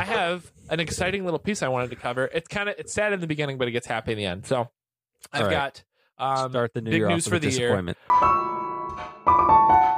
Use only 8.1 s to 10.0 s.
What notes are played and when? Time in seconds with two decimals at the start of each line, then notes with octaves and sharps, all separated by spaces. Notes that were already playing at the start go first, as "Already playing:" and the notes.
Already playing: B5 D6
8.22 C#6 E6
9.27 B5 D6
9.39 D6
9.49 A5 C#6
9.69 F#5 A5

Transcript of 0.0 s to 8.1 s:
have an exciting little piece I wanted to cover. It's kind of it's sad in the beginning, but it gets happy in the end. So I've right. got um, Start the new big news for the year.